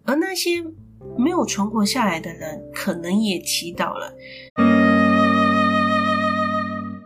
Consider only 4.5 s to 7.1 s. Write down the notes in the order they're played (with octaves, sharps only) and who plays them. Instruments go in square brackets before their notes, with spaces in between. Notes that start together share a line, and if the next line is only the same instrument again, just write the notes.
[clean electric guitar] G2 A#3 C#4 [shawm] D#5